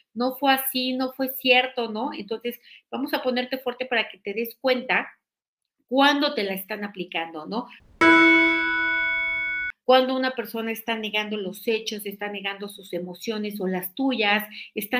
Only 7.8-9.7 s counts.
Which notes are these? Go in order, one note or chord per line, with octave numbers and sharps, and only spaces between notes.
E4 F#6 C#7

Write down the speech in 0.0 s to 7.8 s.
no fue así, no fue cierto, ¿no? Entonces, vamos a ponerte fuerte para que te des cuenta cuándo te la están aplicando, ¿no?